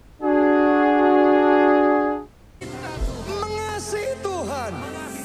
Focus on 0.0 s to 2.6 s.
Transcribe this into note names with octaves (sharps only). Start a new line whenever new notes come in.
D4 F#4 G#4